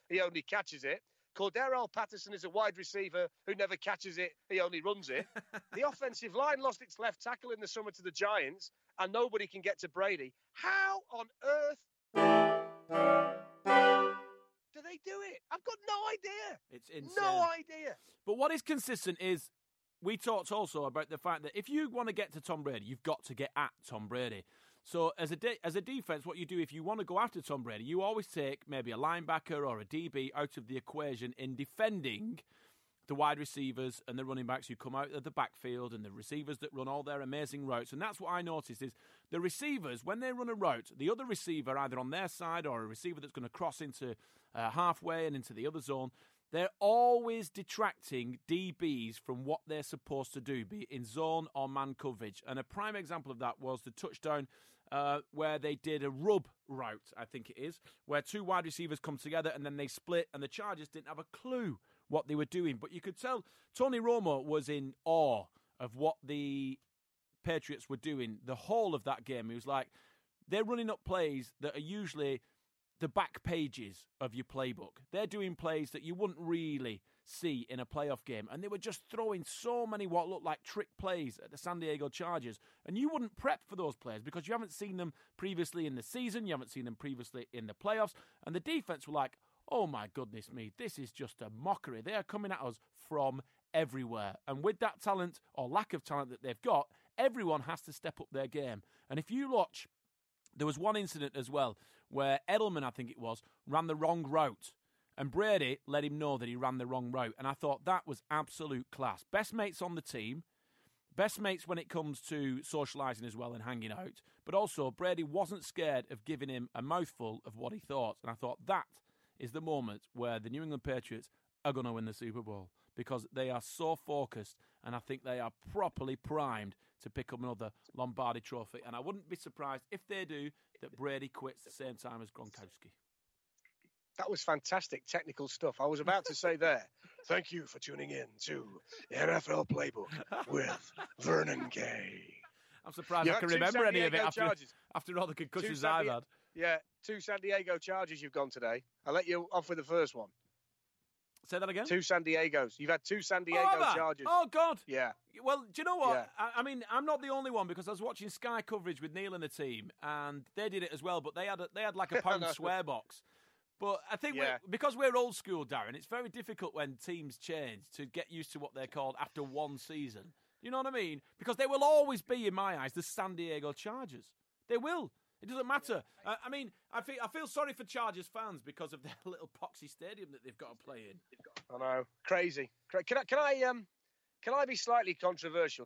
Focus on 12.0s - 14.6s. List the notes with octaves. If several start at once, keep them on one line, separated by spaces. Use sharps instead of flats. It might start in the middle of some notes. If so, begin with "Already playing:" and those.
E3 A3 E4 G4 D5
E3 G3 C#4
G3 C#4 G4 B4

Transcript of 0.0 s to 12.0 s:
He only catches it. Cordarrelle Patterson is a wide receiver who never catches it. He only runs it. the offensive line lost its left tackle in the summer to the Giants, and nobody can get to Brady. How on earth